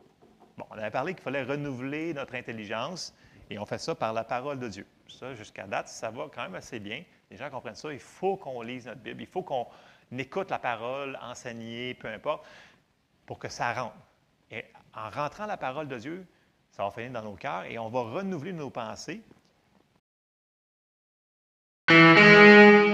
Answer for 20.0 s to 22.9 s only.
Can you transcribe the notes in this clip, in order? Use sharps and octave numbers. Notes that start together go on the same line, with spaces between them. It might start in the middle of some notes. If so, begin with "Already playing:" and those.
E3
G#3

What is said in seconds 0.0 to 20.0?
On avait parlé qu'il fallait renouveler notre intelligence et on fait ça par la parole de Dieu. Ça, jusqu'à date, ça va quand même assez bien. Les gens comprennent ça. Il faut qu'on lise notre Bible. Il faut qu'on écoute la parole enseignée, peu importe, pour que ça rentre. Et en rentrant la parole de Dieu, ça va finir dans nos cœurs et on va renouveler nos pensées.